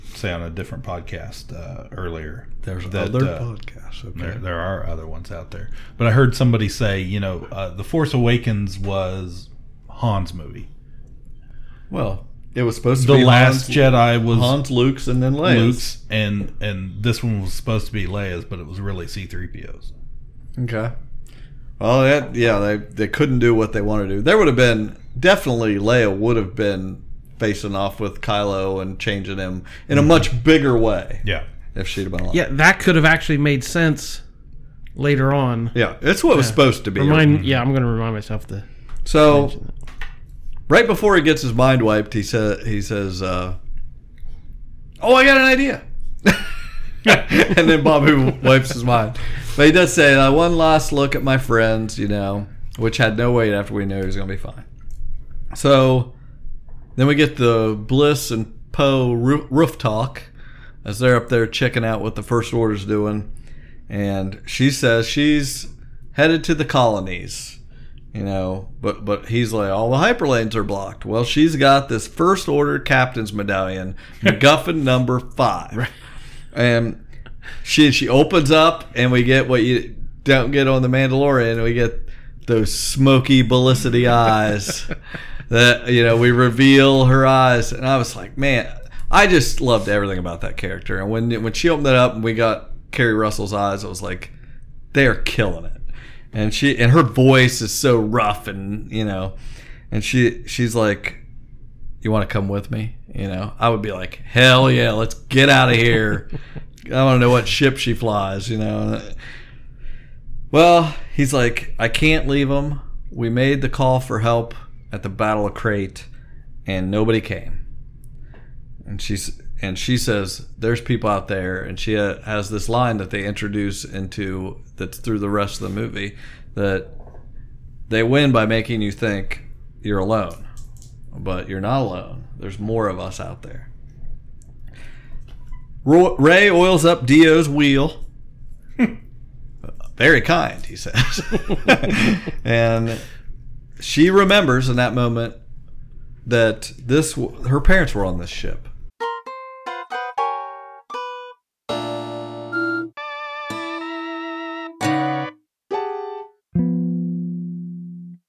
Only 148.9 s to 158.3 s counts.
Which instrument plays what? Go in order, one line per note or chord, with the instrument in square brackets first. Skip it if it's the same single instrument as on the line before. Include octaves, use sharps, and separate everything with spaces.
[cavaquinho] A#4 A#5 C6
C5
F4 B4 C5 F#5
B4 C5 F#5 D#6
G4 A#4 C#5 G#5
B4 D6
[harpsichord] A#2 A3 D4
[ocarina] E4 [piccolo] F6
[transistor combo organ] D5 A5 D6
[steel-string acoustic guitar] E4
[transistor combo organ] E5 A#5
[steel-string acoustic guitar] C#3 D#4 F#5 [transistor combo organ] B4 C#5 D5
[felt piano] G4 G#4 F#5 A5
[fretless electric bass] F3 B3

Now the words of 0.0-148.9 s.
say on a different podcast uh, earlier. There's that, other uh, podcasts. Okay. There, there are other ones out there, but I heard somebody say, you know, uh, the Force Awakens was Han's movie. Well, it was supposed to The be the Last Han's, Jedi was Han's, Luke's, and then Leia's. Luke's, and and this one was supposed to be Leia's, but it was really C three PO's. Okay. Well, that, yeah, they they couldn't do what they wanted to do. There would have been definitely Leia would have been facing off with Kylo and changing him in a much bigger way Yeah, if she'd have been alive. Yeah, that could have actually made sense later on. yeah, it's what it was supposed to be. Remind, yeah, I'm going to remind myself to. So, right before he gets his mind wiped, he said, "He says, uh, oh, I got an idea." and then Babu wipes his mind. But he does say, uh, "One last look at my friends," you know, which had no weight after we knew he was going to be fine. So, then we get the Bliss and Poe roof, roof talk as they're up there checking out what the First Order's doing, and she says she's headed to the colonies you know but but he's like oh, all the hyperlanes are blocked. Well she's got this first order captain's medallion MacGuffin number five. And she she opens up and we get what you don't get on the mandalorian. We get those smoky ballicity eyes that you know we reveal her eyes. And i was like man i just loved everything about that character. And when when she opened it up and we got keri russell's eyes i was like they're killing it. And she and her voice is so rough and you know and she she's like you want to come with me? You know? I would be like hell yeah let's get out of here. I want to know what ship she flies you know? Uh, well he's like i can't leave him we made the call for help at the battle of Crait and nobody came. And she's and she says there's people out there and she ha- has this line that they introduce into that's through the rest of the movie that they win by making you think you're alone but you're not alone. There's more of us out there. Rey oils up D-O's wheel. Very kind he says. And she remembers in that moment that this her parents were on this ship